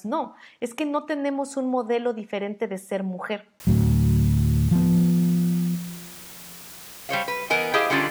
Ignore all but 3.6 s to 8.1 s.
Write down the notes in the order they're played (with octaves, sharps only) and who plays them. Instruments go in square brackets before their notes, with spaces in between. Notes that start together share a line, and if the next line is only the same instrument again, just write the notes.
[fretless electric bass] D2 A2 F#3
F3 B3
[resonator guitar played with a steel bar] G3 C5 C#5 F5
B4
E3 B3 A#4 D#5 G#5
E4 G4 G#4 C5 D#5 F5
D3 G3 C#4 D4 F4